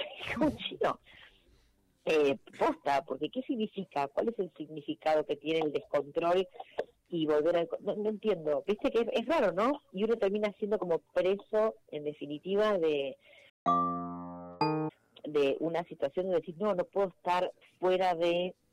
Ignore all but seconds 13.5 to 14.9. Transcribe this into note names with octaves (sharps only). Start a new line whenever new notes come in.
F2 F5 D6
D#3 A4 A5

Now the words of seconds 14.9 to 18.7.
de una situación de decir, no, no puedo estar fuera de